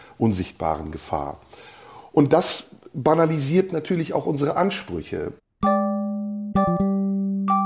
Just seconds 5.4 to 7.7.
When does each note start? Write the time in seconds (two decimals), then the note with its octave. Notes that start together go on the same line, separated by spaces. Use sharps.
5.63 G#3 D5 G5 D6
6.55 G3 D5 G5 D6
6.67 F3
6.80 G3
7.48 G5 D6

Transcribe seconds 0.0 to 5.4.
unsichtbaren Gefahr. Und das banalisiert natürlich auch unsere Ansprüche.